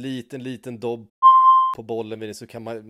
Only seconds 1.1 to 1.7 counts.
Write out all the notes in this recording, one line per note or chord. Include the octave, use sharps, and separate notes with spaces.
C6